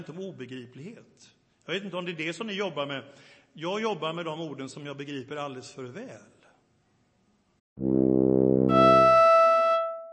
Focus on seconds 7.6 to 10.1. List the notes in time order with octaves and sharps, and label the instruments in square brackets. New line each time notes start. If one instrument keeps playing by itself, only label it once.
[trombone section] C2
[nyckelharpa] E5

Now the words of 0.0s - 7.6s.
inte om obegriplighet. Jag vet inte om det är det som ni jobbar med. Jag jobbar med de orden som jag begriper alldeles för väl.